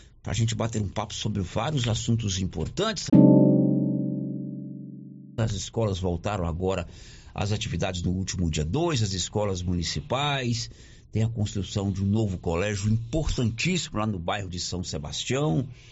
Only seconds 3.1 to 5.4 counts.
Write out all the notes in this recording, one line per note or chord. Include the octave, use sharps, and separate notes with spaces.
C#3 F#3 G#3 C4 D4 D#4